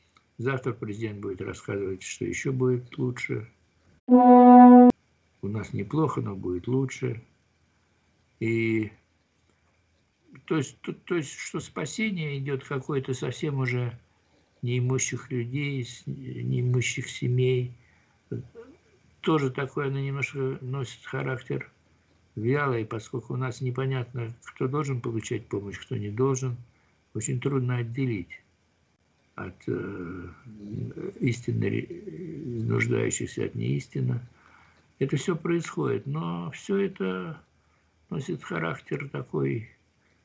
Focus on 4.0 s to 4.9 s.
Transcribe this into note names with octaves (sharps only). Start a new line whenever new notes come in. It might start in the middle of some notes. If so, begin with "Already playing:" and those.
B3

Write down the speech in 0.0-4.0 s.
Завтра президент будет рассказывать, что еще будет лучше.